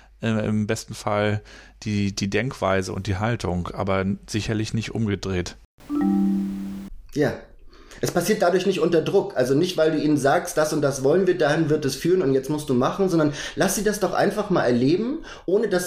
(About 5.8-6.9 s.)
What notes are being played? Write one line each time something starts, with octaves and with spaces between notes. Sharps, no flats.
D4
E4
G3